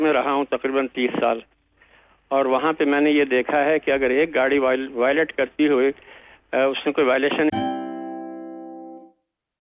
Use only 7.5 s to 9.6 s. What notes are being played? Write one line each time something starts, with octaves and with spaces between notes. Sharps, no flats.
G3 C4 E4 G5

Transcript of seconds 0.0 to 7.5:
में रहा हूँ तकरीबन तीस साल और वहाँ पे मैंने ये देखा है कि अगर एक गाड़ी वायलेट करती हुई उसने कोई वायलेशन